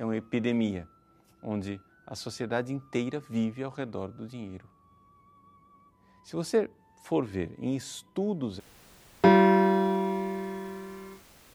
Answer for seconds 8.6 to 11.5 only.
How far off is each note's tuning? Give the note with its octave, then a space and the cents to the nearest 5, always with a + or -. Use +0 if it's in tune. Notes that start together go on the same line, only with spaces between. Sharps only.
G3 -30 F4 -30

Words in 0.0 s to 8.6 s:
uma epidemia, onde a sociedade inteira vive ao redor do dinheiro. Se você for ver em estudos